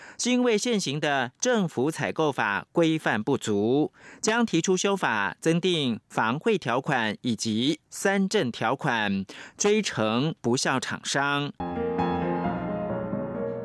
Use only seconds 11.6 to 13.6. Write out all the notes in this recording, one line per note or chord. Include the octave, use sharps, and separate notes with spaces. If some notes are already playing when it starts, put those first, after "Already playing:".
Already playing: F2 G#5
A#3
F2 G#5
F3
B1 F5
G#3 D#5
B1 C#5
B2 C#5
A#3 C#5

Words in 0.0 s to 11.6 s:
是因为现行的政府采购法规范不足，将提出修法，增订防贿条款以及三证条款，追惩不孝厂商。